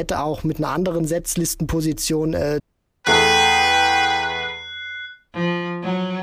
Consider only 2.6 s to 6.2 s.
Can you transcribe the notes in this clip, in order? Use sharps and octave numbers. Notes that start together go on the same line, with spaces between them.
E2 A3 G#4 B4 G5 F#6 C7
F3
F#3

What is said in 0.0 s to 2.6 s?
hätte auch mit einer anderen Setzlistenposition äh,